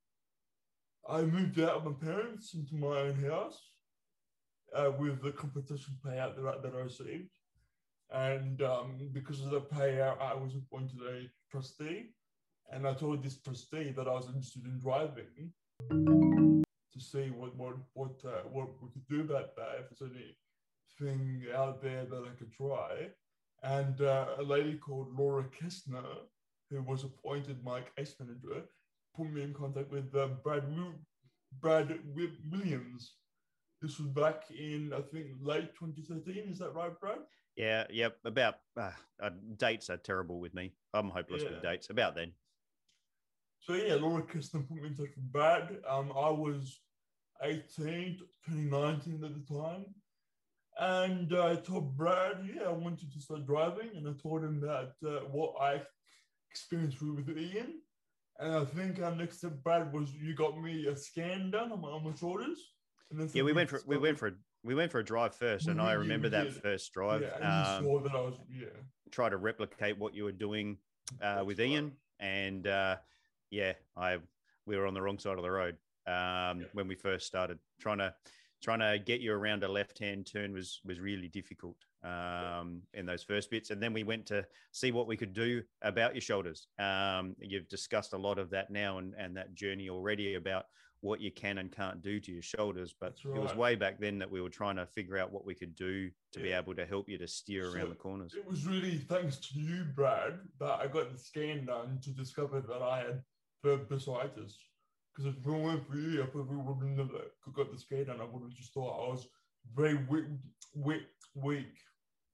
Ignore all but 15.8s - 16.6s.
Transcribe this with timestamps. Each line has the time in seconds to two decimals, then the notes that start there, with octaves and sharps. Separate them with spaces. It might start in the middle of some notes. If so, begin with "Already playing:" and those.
Already playing: B2
15.90 F#2 D#3 D#4
16.07 D#3 F#3 D#4
16.22 C4
16.32 A3
16.37 D#3 D#4